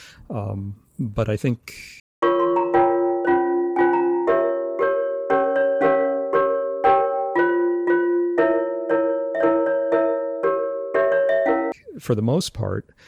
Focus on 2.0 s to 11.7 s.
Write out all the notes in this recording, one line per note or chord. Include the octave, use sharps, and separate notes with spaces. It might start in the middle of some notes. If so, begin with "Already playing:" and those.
F4 A#4 C#5 C#6
C6
A#5
F4 A#4 C#5 G5
C#4 F4 C5
C#4 F4 C5 G#5
A#5
G4 A#4 C#5 E5
G4 A#4 C#5
C#4 G4 A#4 C#5
C#5
C#4 G4 A#4 C#5 F5
G4 A#4 C#5
G4 A#4 C#5 G5
F4 C5
F4 C5
E4 A#4 C#5 E5
E4 A#4 C#5
E5
E4 A#4 C#5
C#5
E4 A#4 C#5 E5
G4 A#4 C#5
G4 A#4 C#5 E5
C#5
E5
C#4 E4 A#4 F5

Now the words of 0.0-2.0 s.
um, but I think